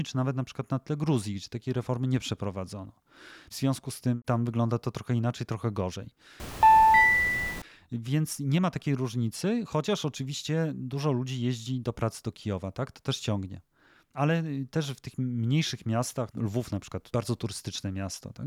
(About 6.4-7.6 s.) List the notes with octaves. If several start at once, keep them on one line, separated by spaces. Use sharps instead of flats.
A5
B6